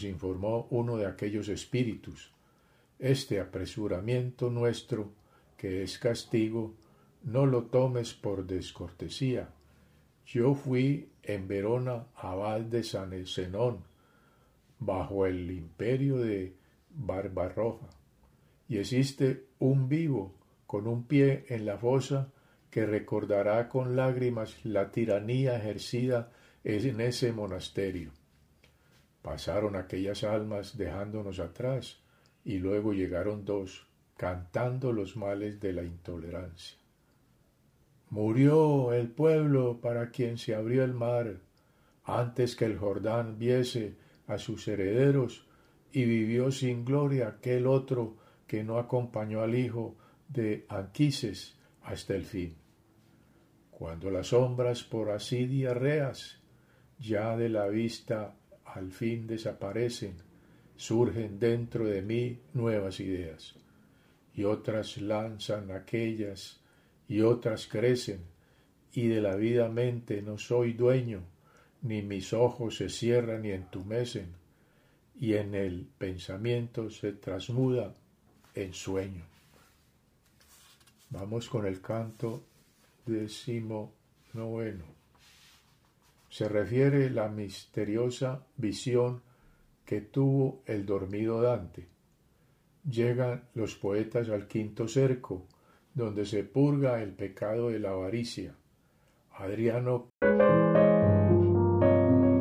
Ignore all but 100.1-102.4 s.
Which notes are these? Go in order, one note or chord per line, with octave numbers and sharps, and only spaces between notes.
G#3 B4 C#5
C5 D5
E3
G#3 C#5 D#5
G2
F3
A#3
C3 C#5 D#5
C3
C#5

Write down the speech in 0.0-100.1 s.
informó uno de aquellos espíritus. Este apresuramiento nuestro, que es castigo, no lo tomes por descortesía. Yo fui en Verona abad de San Zenón, bajo el imperio de Barbarroja, y existe un vivo con un pie en la fosa que recordará con lágrimas la tiranía ejercida en ese monasterio. Pasaron aquellas almas dejándonos atrás, y luego llegaron dos, cantando los males de la intolerancia. Murió el pueblo para quien se abrió el mar, antes que el Jordán viese a sus herederos, y vivió sin gloria aquel otro que no acompañó al hijo de Anquises hasta el fin. Cuando las sombras por así diarreas ya de la vista al fin desaparecen, surgen dentro de mí nuevas ideas, y otras lanzan aquellas, y otras crecen, y de la vida mente no soy dueño, ni mis ojos se cierran y entumecen, y en el pensamiento se trasmuda en sueño. Vamos con el canto décimo noveno. Se refiere la misteriosa visión que tuvo el dormido Dante. Llegan los poetas al quinto cerco, donde se purga el pecado de la avaricia. Adriano